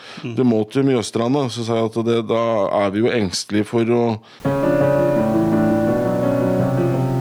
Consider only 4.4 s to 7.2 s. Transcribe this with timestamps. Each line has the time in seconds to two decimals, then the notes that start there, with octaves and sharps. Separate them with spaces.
4.45 C#3 C#4
4.63 F3 D4
4.81 C#3 C#4
4.98 F3
5.16 A2
5.34 E3
5.52 A2 D4
5.70 E3
5.87 B2
6.05 F#3
6.23 B2 C#4
6.41 F#3
6.59 C3
6.77 F3
6.94 C3